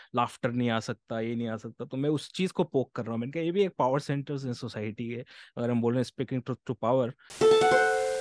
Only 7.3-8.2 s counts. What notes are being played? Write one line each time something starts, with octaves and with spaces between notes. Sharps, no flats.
A4
A5
F#5
C5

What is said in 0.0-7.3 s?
लाफ्टर नहीं आ सकता, ये नहीं आ सकता। तो मैं उस चीज़ को पोक कर रहा हूँ। मैंने कहा ये भी एक पावर सेंटर इन सोसाइटी है अगर हम बोल रहे हैं speaking to to power